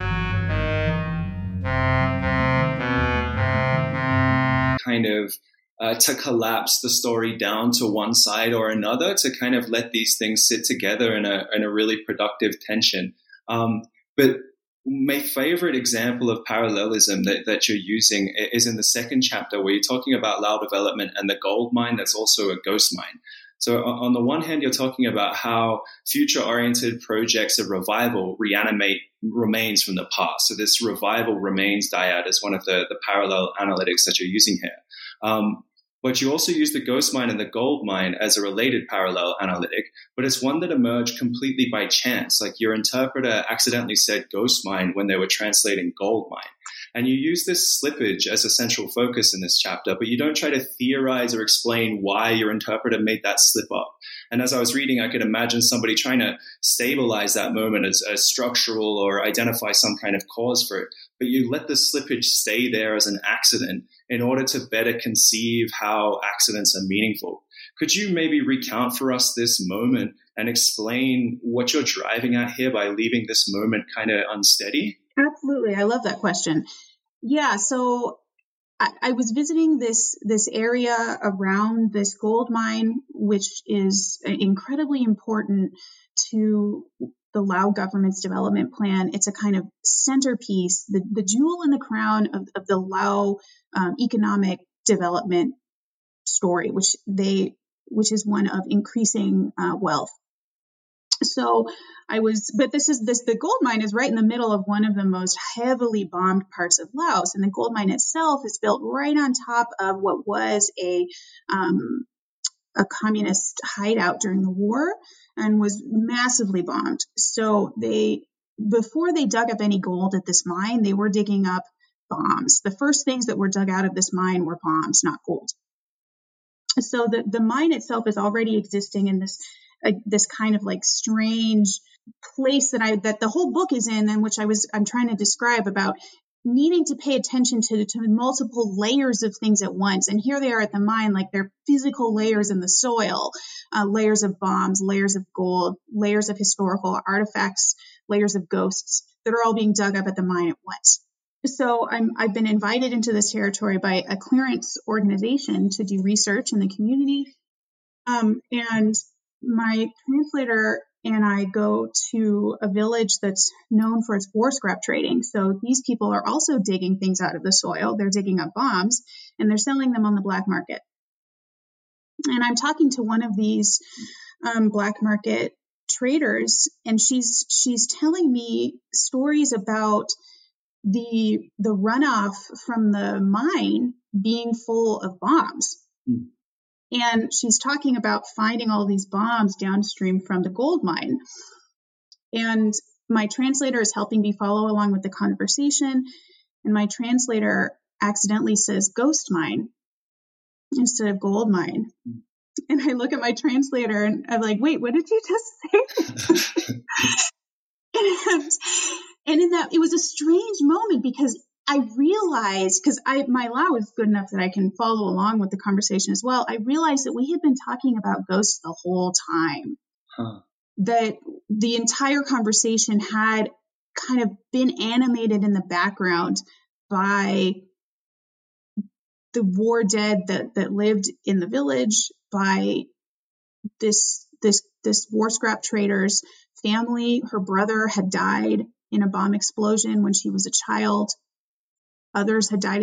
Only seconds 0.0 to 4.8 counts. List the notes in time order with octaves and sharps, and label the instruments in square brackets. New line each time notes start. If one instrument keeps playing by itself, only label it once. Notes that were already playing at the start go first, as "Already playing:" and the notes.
Already playing: [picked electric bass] G1 [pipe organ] F#3
[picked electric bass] E3
G2
[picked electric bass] G1 [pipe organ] D#3
[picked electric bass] G1
E3
F#1
F#3
F#2
[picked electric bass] F#1 [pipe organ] C3
[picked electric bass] F#1
F#3
[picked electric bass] D#2 [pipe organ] C3
[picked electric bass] A3
D#3
[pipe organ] B2 [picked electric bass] C4
[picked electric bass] D#2
A3
[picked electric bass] G2 [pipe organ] C3
[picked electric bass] A3
D#3
[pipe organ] C3 [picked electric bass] C4
[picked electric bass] G2
A3
E1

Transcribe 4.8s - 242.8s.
kind of uh, to collapse the story down to one side or another, to kind of let these things sit together in a in a really productive tension. Um, but my favorite example of parallelism that, that you're using is in the second chapter where you're talking about Lao development and the gold mine that's also a ghost mine. So on the one hand, you're talking about how future oriented projects of revival reanimate remains from the past. So this revival remains dyad is one of the, the parallel analytics that you're using here. Um, but you also use the ghost mine and the gold mine as a related parallel analytic, but it's one that emerged completely by chance. Like your interpreter accidentally said ghost mine when they were translating gold mine. And you use this slippage as a central focus in this chapter, but you don't try to theorize or explain why your interpreter made that slip up. And as I was reading, I could imagine somebody trying to stabilize that moment as, as structural or identify some kind of cause for it. But you let the slippage stay there as an accident in order to better conceive how accidents are meaningful. Could you maybe recount for us this moment and explain what you're driving at here by leaving this moment kind of unsteady? Absolutely. I love that question. Yeah. So I, I, was visiting this this area around this gold mine, which is incredibly important to the Lao government's development plan. It's a kind of centerpiece, the, the jewel in the crown of, of the Lao um, economic development story, which they which is one of increasing uh, wealth so I was, but this is this, the gold mine is right in the middle of one of the most heavily bombed parts of Laos. And the gold mine itself is built right on top of what was a, um, a communist hideout during the war and was massively bombed. So they, before they dug up any gold at this mine, they were digging up bombs. The first things that were dug out of this mine were bombs, not gold. So the, the mine itself is already existing in this a, this kind of like strange place that I that the whole book is in, and which I was I'm trying to describe about needing to pay attention to, to multiple layers of things at once. And here they are at the mine, like they're physical layers in the soil, uh, layers of bombs, layers of gold, layers of historical artifacts, layers of ghosts that are all being dug up at the mine at once. So I'm, I've been invited into this territory by a clearance organization to do research in the community. Um, and my translator and I go to a village that's known for its war scrap trading. So these people are also digging things out of the soil. They're digging up bombs and they're selling them on the black market. And I'm talking to one of these um, black market traders, and she's she's telling me stories about the the runoff from the mine being full of bombs. Mm. And she's talking about finding all these bombs downstream from the gold mine. And my translator is helping me follow along with the conversation. And my translator accidentally says ghost mine instead of gold mine. And I look at my translator and I'm like, wait, what did you just say? and, and in that, it was a strange moment because I realized because I my Lao is good enough that I can follow along with the conversation as well. I realized that we had been talking about ghosts the whole time. Huh. That the entire conversation had kind of been animated in the background by the war dead that that lived in the village, by this this this war scrap trader's family. Her brother had died in a bomb explosion when she was a child others had died